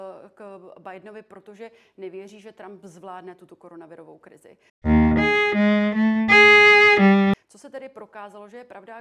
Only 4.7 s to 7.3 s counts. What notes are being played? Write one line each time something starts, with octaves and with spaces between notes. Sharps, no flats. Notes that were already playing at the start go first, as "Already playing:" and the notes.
D#2
G#4
G#3
A3
G#4
G3